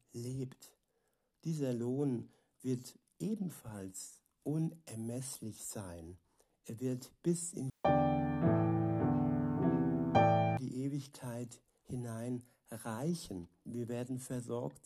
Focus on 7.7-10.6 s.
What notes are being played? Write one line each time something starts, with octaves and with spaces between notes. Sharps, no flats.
E2 D3 D5 G5
A2 E3
E2 D3
E2 C3 E3
A2 E3 D5 G5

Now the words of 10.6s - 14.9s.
die Ewigkeit hinein reichen. Wir werden versorgt